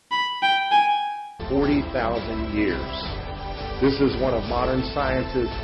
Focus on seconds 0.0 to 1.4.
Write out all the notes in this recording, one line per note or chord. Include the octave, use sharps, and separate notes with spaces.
B5
G5
G#5